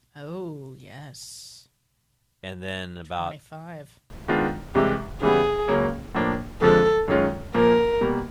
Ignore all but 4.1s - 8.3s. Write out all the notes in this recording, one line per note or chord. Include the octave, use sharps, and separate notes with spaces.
D#3 G#3 B3 D4 F4
C2 C3 E3 G#3 G4
C#3 E3 G3 B3 G#4
C#2 C#3 F#3 A#3 C#4
A2 F3 A#3 D4
F2 D3 F3 G#3 A4
F#2 D#3 G#3 C#4 F4
A#2 F3 A#3 A#4
B2 G3 A#3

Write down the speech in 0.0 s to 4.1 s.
Oh, yes. and then about 25.